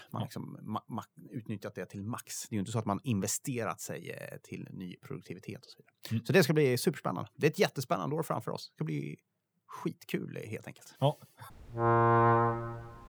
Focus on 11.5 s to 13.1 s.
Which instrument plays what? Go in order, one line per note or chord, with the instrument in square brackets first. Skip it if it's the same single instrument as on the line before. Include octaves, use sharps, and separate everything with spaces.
[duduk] A#2